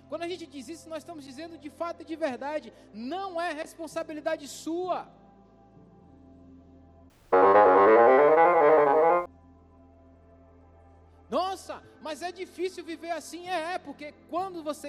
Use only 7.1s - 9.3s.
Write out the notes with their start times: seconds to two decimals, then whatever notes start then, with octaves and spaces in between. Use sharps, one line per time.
7.32 F#2
7.43 G2
7.54 G#2
7.65 F#2
7.75 G2
7.86 A2
7.96 A#2
8.07 C3
8.18 D3
8.29 D#3
8.37 E3
8.45 F3
8.53 E3
8.61 D3
8.69 D#3
8.78 D3
8.86 C#3
8.94 D#3
9.01 E3
9.10 F3